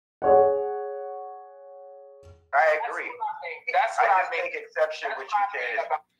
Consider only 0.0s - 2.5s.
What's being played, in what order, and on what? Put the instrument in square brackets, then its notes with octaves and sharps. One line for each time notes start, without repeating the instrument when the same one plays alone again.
[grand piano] G#4 C#5 F#5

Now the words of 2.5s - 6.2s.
I That's agree. what I. That's what I I, just mean. exception with you I mean saying. about